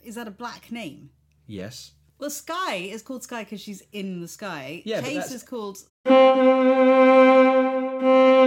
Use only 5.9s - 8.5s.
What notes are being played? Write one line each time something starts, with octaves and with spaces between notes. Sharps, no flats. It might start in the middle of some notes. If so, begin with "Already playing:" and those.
C4
C4
C4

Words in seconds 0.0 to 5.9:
is that a black name? Yes. Well, Skye is called Skye because she's in the sky. Yeah, but Chase that's- is called.